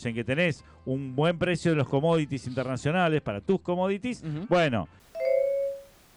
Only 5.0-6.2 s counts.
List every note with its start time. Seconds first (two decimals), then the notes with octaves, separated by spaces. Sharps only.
5.15 E5
5.20 C5
5.25 C#5